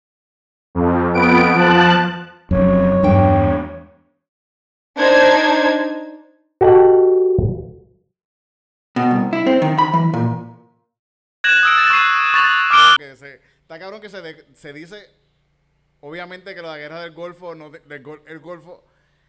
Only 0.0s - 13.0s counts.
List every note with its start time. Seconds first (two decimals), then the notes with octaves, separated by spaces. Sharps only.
0.75 F2
1.14 F2 B3 D7
1.55 F3 A5 F#6
2.51 F1 F#2 C#5
3.03 E2 G2 D4 G5
4.97 D4 D#4 C5 G#6
6.61 F#4 G4 A4 D#5 F#5
8.96 B2
9.11 C2
9.33 E4
9.47 C4
9.62 D#3
9.78 B5
9.93 E3
10.14 A#2
11.44 F#6 G#6 A#6 E7 F#7
11.63 D#6 E6 D7
11.78 A6
11.90 C#6 F#6 C7 D#7
12.34 C#6 A6 F7 F#7
12.71 D6 F6 F#6 D7 G7